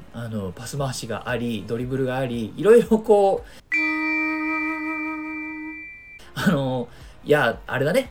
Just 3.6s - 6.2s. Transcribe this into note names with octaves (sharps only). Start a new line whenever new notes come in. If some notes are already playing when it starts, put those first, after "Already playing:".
D#4 B6 D7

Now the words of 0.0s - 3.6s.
あの、パス回しがあり、ドリブルがあり、いろいろこ